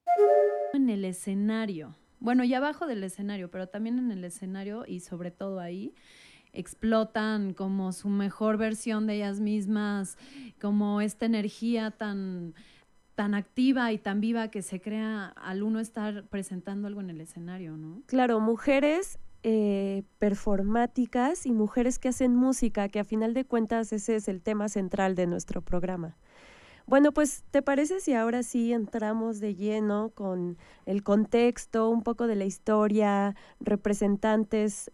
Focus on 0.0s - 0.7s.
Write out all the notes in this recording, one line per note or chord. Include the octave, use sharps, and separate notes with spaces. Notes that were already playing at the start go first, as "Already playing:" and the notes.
F5
G#4
D5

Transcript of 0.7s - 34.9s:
en el escenario. Bueno, y abajo del escenario, pero también en el escenario y sobre todo ahí explotan como su mejor versión de ellas mismas, como esta energía tan tan activa y tan viva que se crea al uno estar presentando algo en el escenario, ¿no? Claro, mujeres eh, performáticas y mujeres que hacen música, que a final de cuentas ese es el tema central de nuestro programa. Bueno, pues, ¿te parece si ahora sí entramos de lleno con el contexto, un poco de la historia, representantes